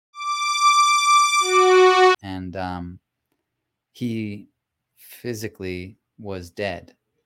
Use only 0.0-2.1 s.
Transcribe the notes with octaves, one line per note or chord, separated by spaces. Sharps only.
D6
F#4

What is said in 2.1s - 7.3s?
And um, he physically was dead.